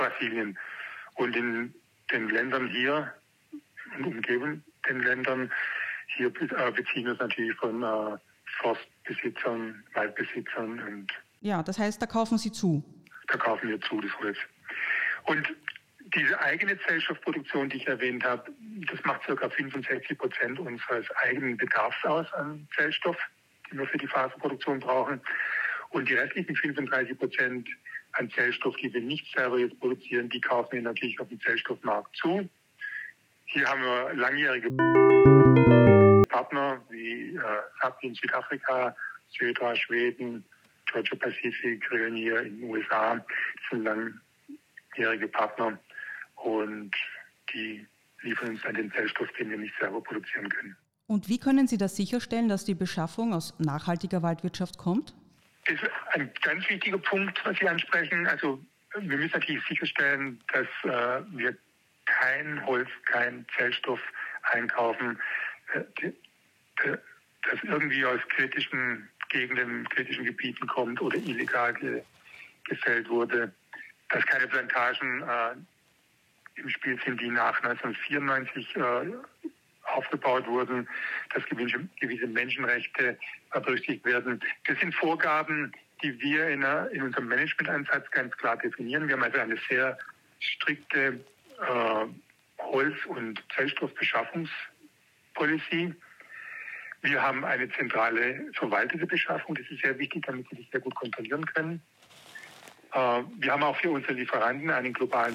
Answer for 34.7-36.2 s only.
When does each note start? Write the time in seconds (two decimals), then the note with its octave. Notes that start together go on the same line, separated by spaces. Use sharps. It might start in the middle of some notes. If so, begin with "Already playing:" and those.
Already playing: C3
34.79 E4
34.95 G4
35.10 G4
35.25 C#3 E4
35.40 E4
35.45 C3
35.56 A#4
35.66 B2 D5
35.86 G#2 G4
36.01 G4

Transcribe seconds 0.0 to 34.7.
Brasilien. Und in den Ländern hier und umgeben den Ländern, hier äh, beziehen wir es natürlich von äh, Forstbesitzern, Waldbesitzern und ja, das heißt, da kaufen Sie zu. Da kaufen wir zu, das Holz. Und diese eigene Zellstoffproduktion, die ich erwähnt habe, das macht ca. 65 Prozent unseres eigenen Bedarfs aus an Zellstoff, den wir für die Faserproduktion brauchen. Und die restlichen 35 Prozent an Zellstoff, die wir nicht selber jetzt produzieren, die kaufen wir natürlich auf dem Zellstoffmarkt zu. Hier haben wir langjährige